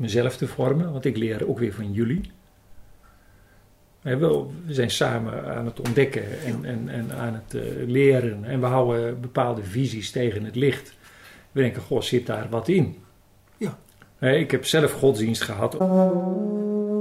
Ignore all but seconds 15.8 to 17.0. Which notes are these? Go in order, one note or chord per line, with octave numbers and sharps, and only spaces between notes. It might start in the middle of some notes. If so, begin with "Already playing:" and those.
Already playing: F#3
F3
F#3
G#3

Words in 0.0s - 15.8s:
mezelf te vormen, want ik leer ook weer van jullie. We zijn samen aan het ontdekken en, en, en aan het eh, leren en we houden bepaalde visies tegen het licht. We denken, goh, zit daar wat in? Ja. Ik heb zelf godsdienst gehad